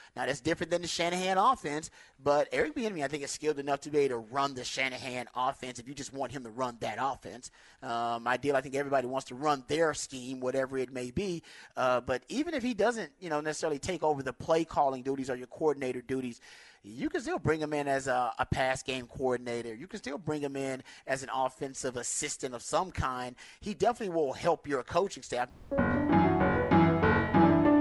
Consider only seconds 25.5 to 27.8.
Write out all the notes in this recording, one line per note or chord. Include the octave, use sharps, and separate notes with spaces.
C#4
F#1 B3
D4
F#2 E3 E4
F#4
F#1 C#5
B4
F#2 E3
B4
F#1 A4
F#2 E3 E4
D4
E4
D4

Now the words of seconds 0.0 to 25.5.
Now that's different than the Shanahan offense, but Eric Bieniemy, I think, is skilled enough to be able to run the Shanahan offense. If you just want him to run that offense, um, ideal. I think everybody wants to run their scheme, whatever it may be. Uh, but even if he doesn't, you know, necessarily take over the play calling duties or your coordinator duties, you can still bring him in as a, a pass game coordinator. You can still bring him in as an offensive assistant of some kind. He definitely will help your coaching staff.